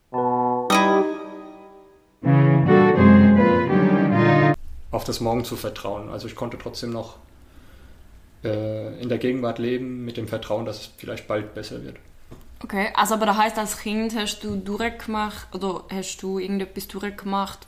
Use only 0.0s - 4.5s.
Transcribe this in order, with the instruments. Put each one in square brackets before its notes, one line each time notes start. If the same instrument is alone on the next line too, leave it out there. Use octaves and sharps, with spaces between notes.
[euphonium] B2 [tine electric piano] B4 A5
[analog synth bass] G3 [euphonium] D#4 [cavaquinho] E4 D#5 D#6
[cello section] C#3 E3
A#2 G3 D4 F#4 A4
F#2 C3 G#3 G#4 C5
F2 A#2 F4 B4
D3 D#3 F#3 G3 C#4 G4
A#2 D3 D#4 F4